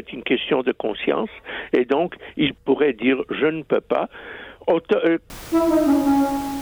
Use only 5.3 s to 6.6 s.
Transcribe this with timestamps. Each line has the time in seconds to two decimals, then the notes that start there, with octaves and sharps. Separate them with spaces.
5.52 E4
5.69 D#4
5.85 C#4
6.03 C#4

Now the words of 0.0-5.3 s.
être une question de conscience. Et donc, il pourrait dire je ne peux pas. Euh,